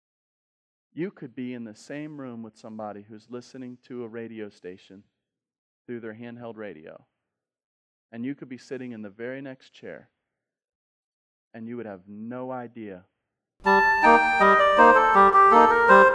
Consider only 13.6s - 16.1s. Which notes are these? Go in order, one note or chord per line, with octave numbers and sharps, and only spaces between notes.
G3 A5
A#3 D#4 G5
G3 D#5
D5
A#3 D#4 C5
A4
G3 G4
G4
A#3 D#4 A4
A#4
G3 C5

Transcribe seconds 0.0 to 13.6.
you could be in the same room with somebody who's listening to a radio station through their handheld radio. And you could be sitting in the very next chair, and you would have no idea